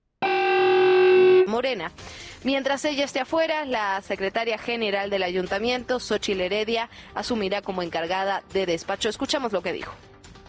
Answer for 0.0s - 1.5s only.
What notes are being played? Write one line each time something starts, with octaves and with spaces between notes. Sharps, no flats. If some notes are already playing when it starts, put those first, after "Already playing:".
F#4 G5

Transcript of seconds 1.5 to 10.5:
Morena. Mientras ella esté afuera, la secretaria general del ayuntamiento, Xochil Heredia, asumirá como encargada de despacho. Escuchamos lo que dijo